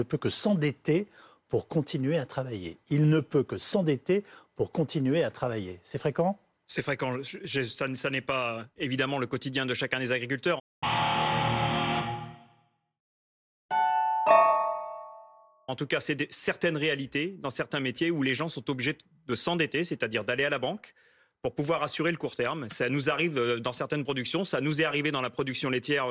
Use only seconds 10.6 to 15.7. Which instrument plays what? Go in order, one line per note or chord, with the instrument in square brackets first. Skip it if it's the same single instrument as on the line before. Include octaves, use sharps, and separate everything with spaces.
[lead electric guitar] D#2 A#2
[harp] F#5 A5
[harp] D#5 C#6 [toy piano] E5 A5 A#5